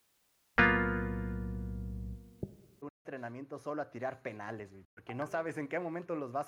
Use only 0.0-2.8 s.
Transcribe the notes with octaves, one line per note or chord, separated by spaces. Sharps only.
B1 A2 F#3 A#3 B3 F4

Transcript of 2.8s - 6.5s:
un entrenamiento solo a tirar penales, güey, porque no sabes en qué momento los vas